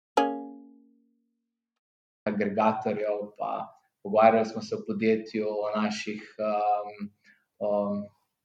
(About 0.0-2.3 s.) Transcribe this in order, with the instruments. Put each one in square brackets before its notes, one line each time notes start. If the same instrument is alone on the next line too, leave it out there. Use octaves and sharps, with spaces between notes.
[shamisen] A#3 C#4 G#4